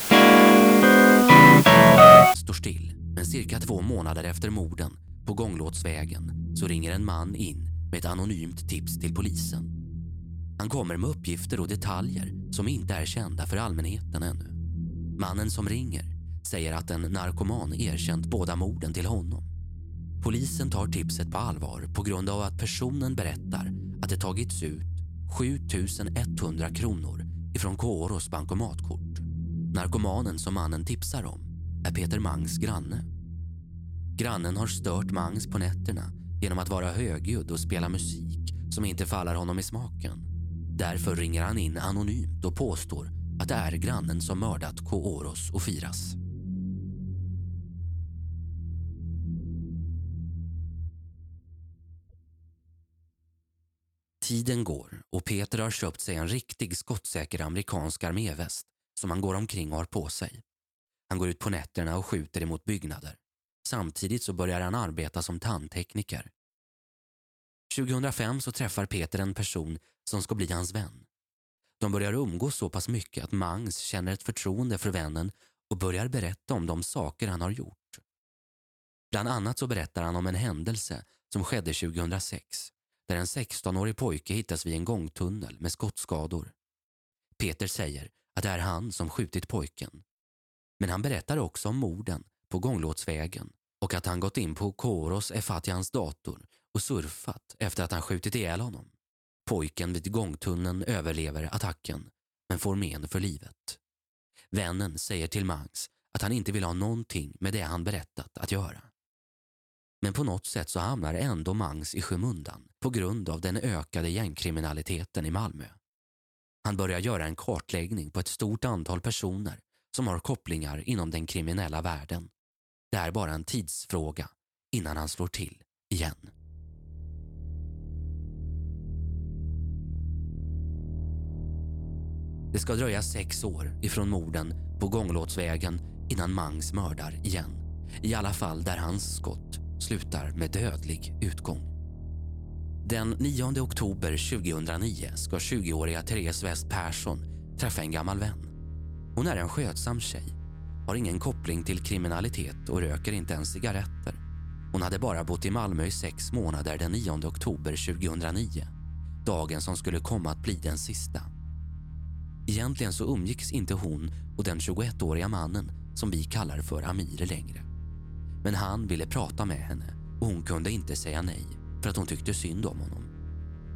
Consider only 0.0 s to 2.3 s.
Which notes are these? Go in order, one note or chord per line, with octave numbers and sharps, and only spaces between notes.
G#3 A#3 D4 E4 F#4
B3 C5
C#3 E3 G3 B5
C2 F2 E3 A3 E4 C#5 A#5
F#4 D#5 E5 F#5 D#6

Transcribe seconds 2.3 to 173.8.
står still. Men cirka två månader efter morden på Gånglåtsvägen så ringer en man in med ett anonymt tips till polisen. Han kommer med uppgifter och detaljer som inte är kända för allmänheten ännu. Mannen som ringer säger att en narkoman erkänt båda morden till honom. Polisen tar tipset på allvar på grund av att personen berättar att det tagits ut 7100 kronor ifrån Kåros bankomatkort. Narkomanen som mannen tipsar om är Peter Mangs granne. Grannen har stört Mangs på nätterna genom att vara högljudd och spela musik som inte faller honom i smaken. Därför ringer han in anonymt och påstår att det är grannen som mördat Kåros och Firas. Tiden går och Peter har köpt sig en riktig skottsäker amerikansk arméväst som han går omkring och har på sig. Han går ut på nätterna och skjuter emot byggnader. Samtidigt så börjar han arbeta som tandtekniker. 2005 så träffar Peter en person som ska bli hans vän. De börjar umgås så pass mycket att Mangs känner ett förtroende för vännen och börjar berätta om de saker han har gjort. Bland annat så berättar han om en händelse som skedde 2006 där en 16-årig pojke hittas vid en gångtunnel med skottskador. Peter säger att det är han som skjutit pojken. Men han berättar också om morden på gånglåtsvägen och att han gått in på Koros Efatians dator och surfat efter att han skjutit ihjäl honom. Pojken vid gångtunneln överlever attacken men får men för livet. Vännen säger till Mangs att han inte vill ha någonting med det han berättat att göra. Men på något sätt så hamnar ändå Mangs i skymundan på grund av den ökade gängkriminaliteten i Malmö. Han börjar göra en kartläggning på ett stort antal personer som har kopplingar inom den kriminella världen. Det är bara en tidsfråga innan han slår till igen. Det ska dröja sex år ifrån morden på Gånglåtsvägen innan Mangs mördar igen I alla fall där hans skott slutar med dödlig utgång. Den 9 oktober 2009 ska 20-åriga Therese West Persson träffa en gammal vän. Hon är en skötsam tjej, har ingen koppling till kriminalitet och röker inte ens cigaretter. Hon hade bara bott i Malmö i sex månader den 9 oktober 2009. Dagen som skulle komma att bli den sista. Egentligen så umgicks inte hon och den 21-åriga mannen som vi kallar för Amir längre. Men han ville prata med henne och hon kunde inte säga nej för att hon tyckte synd om honom.